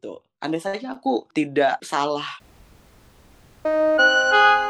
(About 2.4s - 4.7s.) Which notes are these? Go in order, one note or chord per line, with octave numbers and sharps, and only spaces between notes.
D#4
C4 F#6
G#4